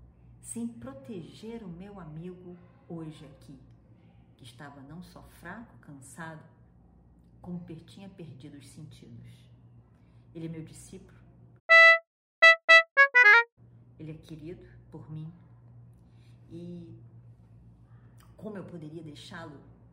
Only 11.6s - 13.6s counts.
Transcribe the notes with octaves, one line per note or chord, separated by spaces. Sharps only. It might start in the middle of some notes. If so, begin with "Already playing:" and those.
E5
E5
E5
C#5
B4
G#4
A#4